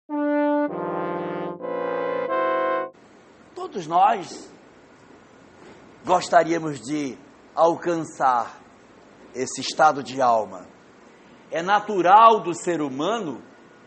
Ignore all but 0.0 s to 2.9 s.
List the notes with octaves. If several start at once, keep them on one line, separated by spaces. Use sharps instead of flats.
D4
G2 D#3 F3
A#1 A#2 F3 C#4 B4 C5
G#1 E4 F#4 B4 C5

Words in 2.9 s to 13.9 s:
Todos nós gostaríamos de alcançar esse estado de alma. É natural do ser humano